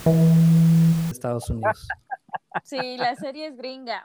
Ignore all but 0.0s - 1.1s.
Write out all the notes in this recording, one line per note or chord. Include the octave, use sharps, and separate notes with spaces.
E3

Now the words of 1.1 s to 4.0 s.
Estados Unidos. Sí, la serie es gringa.